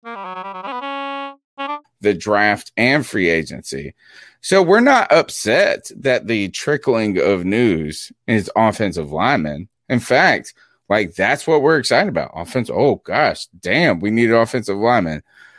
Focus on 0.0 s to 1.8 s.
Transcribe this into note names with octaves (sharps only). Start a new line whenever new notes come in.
A#3
G3
F#3
F#3
G3
F#3
G3
C#4
B3
C#4
C#4
D4